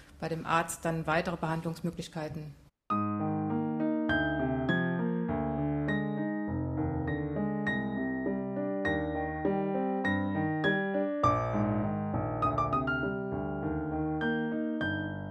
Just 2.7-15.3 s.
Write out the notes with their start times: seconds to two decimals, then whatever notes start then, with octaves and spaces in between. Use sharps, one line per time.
2.90 G#2 D#6
3.20 D#3
3.50 A#3
3.80 D#4
4.09 D2 G6
4.39 C3
4.69 F3 G#6
4.99 A#3
5.28 D2
5.58 D3
5.88 G#3 A#6
6.17 D#4
6.47 F1
6.77 D#2
7.08 D3 A#6
7.36 G#3
7.67 C2 A#6
7.97 C3
8.26 G3
8.56 D4
8.85 D#2 A#6
9.15 D#3
9.45 G3
9.74 C4
10.04 G2 A#6
10.35 D#3
10.64 G3 G#6
10.94 D4
11.23 A#1 D6
11.53 G#2
11.83 D#3
12.14 A#1
12.42 D2 D#6
12.58 D6
12.72 C3 D#6
12.87 F6
13.03 G3
13.32 D2
13.63 D#2
13.92 D#3
14.21 A#3 G6
14.52 D#4
14.81 G1 G6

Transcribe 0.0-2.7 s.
bei dem Arzt dann weitere Behandlungsmöglichkeiten